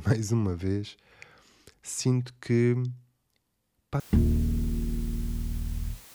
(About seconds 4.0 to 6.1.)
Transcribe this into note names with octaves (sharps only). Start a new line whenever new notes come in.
D#1 A#1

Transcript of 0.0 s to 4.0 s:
mais uma vez, sinto que pá,